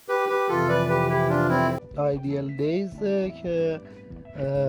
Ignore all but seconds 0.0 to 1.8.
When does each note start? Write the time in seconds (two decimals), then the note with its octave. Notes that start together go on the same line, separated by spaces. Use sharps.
0.09 G4 B4
0.29 G4 B4
0.49 F2 C3 E3 F4 A4
0.69 B4 D5
0.89 G4 B4
1.09 E4 G4
1.29 D4 F4
1.49 C4 E4